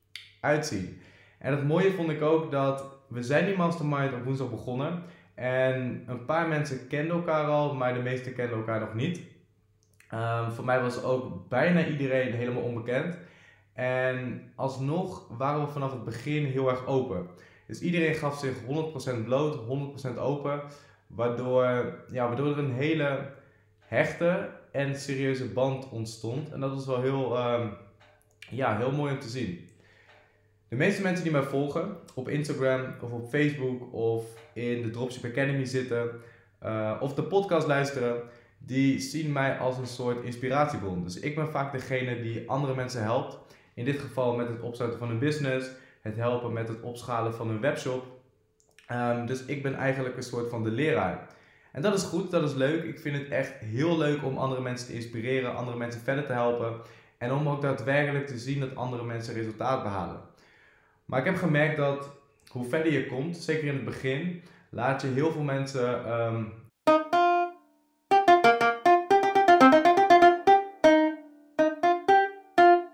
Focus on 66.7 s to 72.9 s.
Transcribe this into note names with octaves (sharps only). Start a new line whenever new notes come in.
D#4
F4
G4
F4
A#3
A#3
F4
G4
G4
G4
F4
C4
D#4
F4
G4
F4
F4
G4
D#4
D#4
F4
G4
F4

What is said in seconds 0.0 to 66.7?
uitzien. En het mooie vond ik ook dat we zijn die mastermind op woensdag begonnen. En een paar mensen kenden elkaar al, maar de meeste kenden elkaar nog niet. Um, voor mij was ook bijna iedereen helemaal onbekend. En alsnog waren we vanaf het begin heel erg open. Dus iedereen gaf zich 100% bloot, 100% open. Waardoor, ja, waardoor er een hele hechte en serieuze band ontstond. En dat was wel heel, um, ja, heel mooi om te zien. De meeste mensen die mij volgen op Instagram of op Facebook of in de Dropship Academy zitten uh, of de podcast luisteren, die zien mij als een soort inspiratiebron. Dus ik ben vaak degene die andere mensen helpt. In dit geval met het opstarten van een business, het helpen met het opschalen van een webshop. Um, dus ik ben eigenlijk een soort van de leraar. En dat is goed, dat is leuk. Ik vind het echt heel leuk om andere mensen te inspireren, andere mensen verder te helpen. En om ook daadwerkelijk te zien dat andere mensen resultaat behalen. Maar ik heb gemerkt dat hoe verder je komt, zeker in het begin, laat je heel veel mensen um,